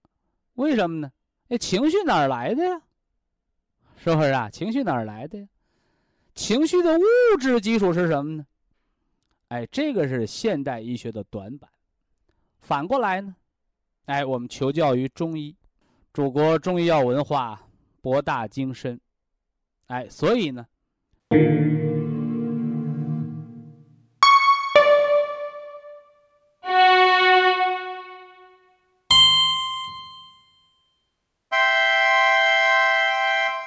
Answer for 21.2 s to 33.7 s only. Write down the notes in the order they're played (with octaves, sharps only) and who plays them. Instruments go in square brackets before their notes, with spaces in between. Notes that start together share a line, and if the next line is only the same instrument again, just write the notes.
[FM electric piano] A#2 D3 D#3 A#3
[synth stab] C#6
D5
[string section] F#4
[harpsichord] C6
[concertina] E5 G5 C6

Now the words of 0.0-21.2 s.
为什么呢？那情绪哪儿来的呀？是不是啊？情绪哪儿来的呀？情绪的物质基础是什么呢？哎，这个是现代医学的短板。反过来呢，哎，我们求教于中医，祖国中医药文化博大精深，哎，所以呢，